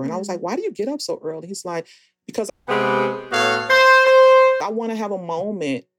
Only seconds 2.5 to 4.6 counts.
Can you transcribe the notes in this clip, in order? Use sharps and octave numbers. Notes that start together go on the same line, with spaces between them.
C3 G#3 B3 G4 B4 G5
A2 B3 F#4 A4 C#5 F5
C5
C5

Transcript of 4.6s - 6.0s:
I want to have a moment